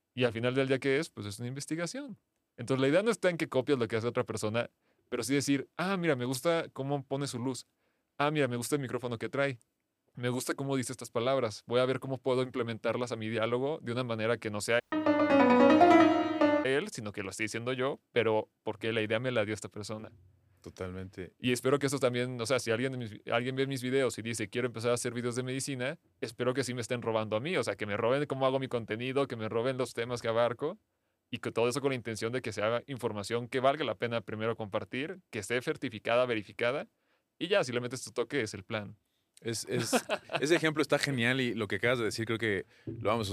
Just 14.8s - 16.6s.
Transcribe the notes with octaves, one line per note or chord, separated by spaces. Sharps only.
D#4
D4
D4
C#4
B3
B3
C#4
D#4
F4
E4
D#4
D4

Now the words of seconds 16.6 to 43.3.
él, sino que lo esté diciendo yo, pero porque la idea me la dio esta persona. Totalmente. Y espero que eso también, o sea, si alguien, mis- alguien ve mis videos y dice, quiero empezar a hacer videos de medicina, espero que sí me estén robando a mí, o sea, que me roben cómo hago mi contenido, que me roben los temas que abarco, Y que todo eso con la intención de que se haga información que valga la pena primero compartir, que esté certificada, verificada, y ya, si le metes tu toque, es el plan. Es, es- ese ejemplo está genial y lo que acabas de decir creo que lo vamos a